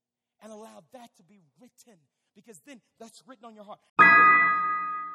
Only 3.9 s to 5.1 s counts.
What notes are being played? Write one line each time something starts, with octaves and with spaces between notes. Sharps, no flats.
D#6 G#6 B6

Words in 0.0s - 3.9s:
and allow that to be written because then that's written on your heart.